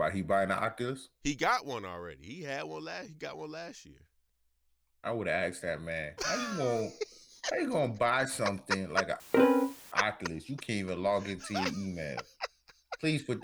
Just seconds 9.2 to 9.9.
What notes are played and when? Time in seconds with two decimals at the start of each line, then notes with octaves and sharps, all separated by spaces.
9.34 A#4
9.37 C4
9.39 B4
9.42 C#4